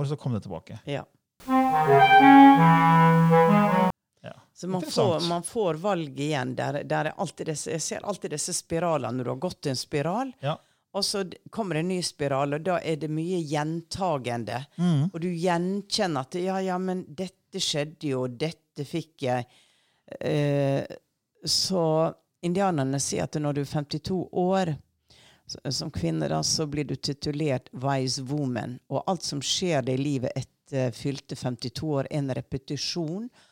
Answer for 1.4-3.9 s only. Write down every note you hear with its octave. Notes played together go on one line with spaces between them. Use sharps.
C4
D#3
C#3
G5
C#4
E3
E3
G#3
F#3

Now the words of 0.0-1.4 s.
år, så kom det tilbake. Ja.